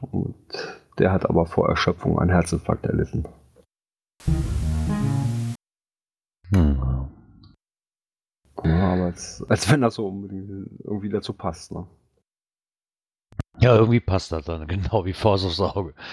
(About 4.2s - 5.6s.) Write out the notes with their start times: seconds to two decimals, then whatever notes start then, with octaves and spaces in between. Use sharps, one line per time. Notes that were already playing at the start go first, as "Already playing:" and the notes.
4.27 C#2 D#3 E3
4.43 G#1 D2
4.62 D#2
4.87 D#3 G#3
5.01 A2 C#3
5.22 A#2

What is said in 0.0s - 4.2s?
Und Der hat aber vor Erschöpfung einen Herzinfarkt erlitten.